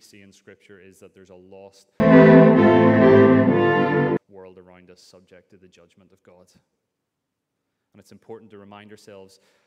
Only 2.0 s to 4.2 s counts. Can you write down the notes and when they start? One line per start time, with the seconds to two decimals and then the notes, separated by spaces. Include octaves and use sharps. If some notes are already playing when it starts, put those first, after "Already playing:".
Already playing: E3 A3 C4
2.11 G4 B4
2.56 A2 E3 A3 C4 F4 A4
3.01 E4 G4
3.46 D3 G3 B3 F4 A4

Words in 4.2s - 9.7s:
world around us subject to the judgment of God. And it's important to remind ourselves